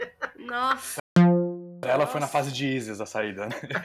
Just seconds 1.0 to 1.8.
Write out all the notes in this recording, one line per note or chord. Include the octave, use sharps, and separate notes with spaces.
F3